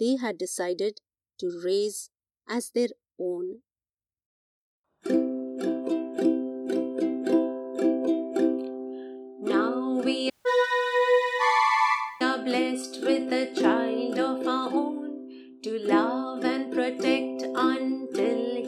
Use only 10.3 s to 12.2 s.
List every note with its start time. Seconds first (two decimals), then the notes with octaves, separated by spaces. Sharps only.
10.45 B4 A#6
11.37 A5 B5 C#6 D6 C7